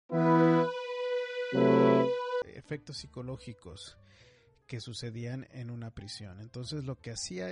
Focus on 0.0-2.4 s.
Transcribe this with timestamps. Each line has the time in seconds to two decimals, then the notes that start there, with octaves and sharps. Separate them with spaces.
0.11 E3 B3 E4 B4
0.83 B4
1.54 C3 F#3 A3 E4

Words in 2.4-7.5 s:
efectos psicológicos que sucedían en una prisión. Entonces lo que hacía